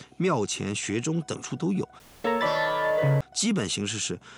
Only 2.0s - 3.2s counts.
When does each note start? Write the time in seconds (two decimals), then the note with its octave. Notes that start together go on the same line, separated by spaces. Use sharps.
2.24 A#3 A4 C#5 A#5
2.41 B2 D#3 F#3 D5 B5 A6
2.98 C#3 B4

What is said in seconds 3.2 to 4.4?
基本形式是